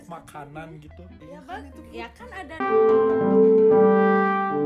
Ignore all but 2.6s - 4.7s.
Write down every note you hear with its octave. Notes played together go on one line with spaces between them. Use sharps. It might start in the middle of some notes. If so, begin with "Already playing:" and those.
Already playing: C4 G4
A3
C4
C4
G3
A3
A3
G3 G4
D3